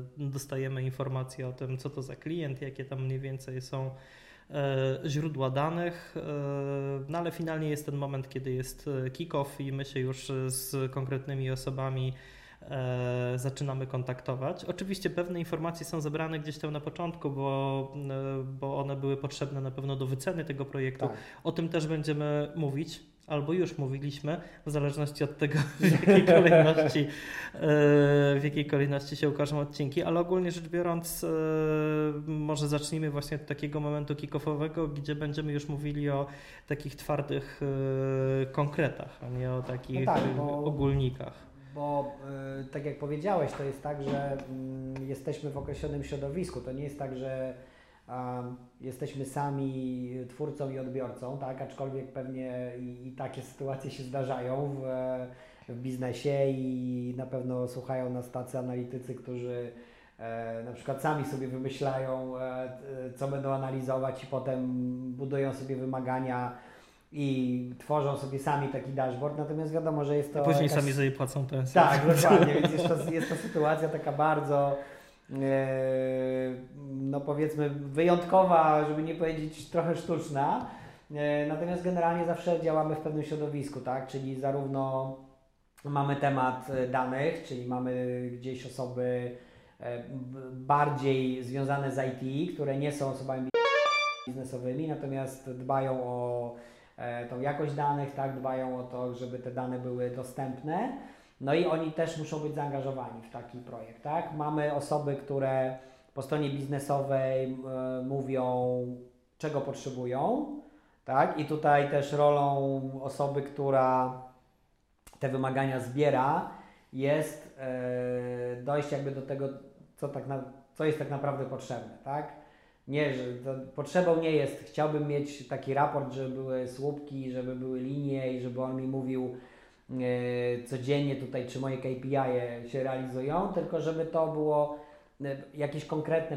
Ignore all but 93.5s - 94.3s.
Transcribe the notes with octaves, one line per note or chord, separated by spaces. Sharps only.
A#4
C#5
D5
D6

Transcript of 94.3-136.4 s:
biznesowymi, natomiast dbają o tą jakość danych, tak, dbają o to, żeby te dane były dostępne. No i oni też muszą być zaangażowani w taki projekt, tak? Mamy osoby, które po stronie biznesowej e, mówią, czego potrzebują, tak? I tutaj też rolą osoby, która te wymagania zbiera, jest e, dojść jakby do tego, co, tak na, co jest tak naprawdę potrzebne, tak? Nie, że potrzebą nie jest, chciałbym mieć taki raport, żeby były słupki, żeby były linie i żeby on mi mówił e, codziennie tutaj, czy moje KPI -e się realizują, tylko żeby to było e, jakieś konkretne